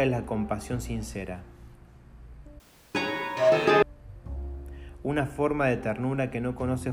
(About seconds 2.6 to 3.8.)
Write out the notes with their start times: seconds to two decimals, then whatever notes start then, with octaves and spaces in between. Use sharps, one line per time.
2.95 B4 C#5 A#5
3.37 B2
3.52 D#3 A4
3.67 G#4 C5 A5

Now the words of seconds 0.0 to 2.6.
es la compasión sincera.